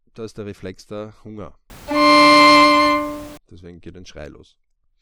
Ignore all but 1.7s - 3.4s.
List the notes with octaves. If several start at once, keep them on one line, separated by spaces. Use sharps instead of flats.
D4 C6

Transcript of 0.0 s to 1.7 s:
da ist der Reflex da, Hunger.